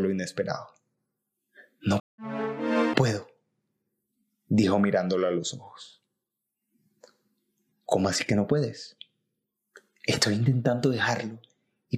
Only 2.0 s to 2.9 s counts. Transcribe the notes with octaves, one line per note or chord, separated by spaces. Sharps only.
C#3 A3
A#3 D#4 A#4 C5 A5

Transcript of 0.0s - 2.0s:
lo inesperado. No